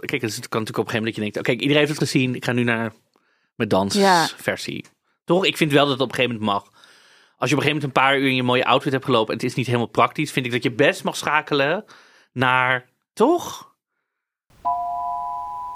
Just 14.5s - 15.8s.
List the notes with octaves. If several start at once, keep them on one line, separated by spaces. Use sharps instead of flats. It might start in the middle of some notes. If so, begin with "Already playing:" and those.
F5 G#5 B5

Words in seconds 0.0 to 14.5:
Kijk, het kan natuurlijk op een gegeven moment dat je denkt: oké, iedereen heeft het gezien. Ik ga nu naar mijn Ja. dansversie. Toch? Ik vind wel dat het op een gegeven moment mag. Als je op een gegeven moment een paar uur in je mooie outfit hebt gelopen en het is niet helemaal praktisch, vind ik dat je best mag schakelen naar. Toch?